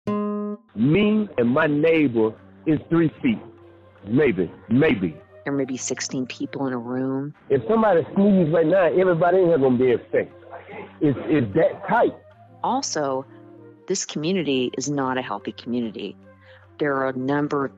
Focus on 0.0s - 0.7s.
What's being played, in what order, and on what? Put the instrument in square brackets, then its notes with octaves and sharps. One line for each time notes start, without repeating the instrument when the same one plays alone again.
[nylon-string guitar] G#3